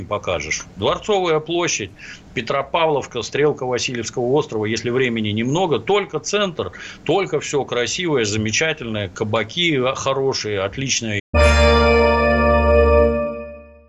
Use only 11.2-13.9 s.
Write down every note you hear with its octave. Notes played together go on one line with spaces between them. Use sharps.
D2 A#3 A#4 D5 D#7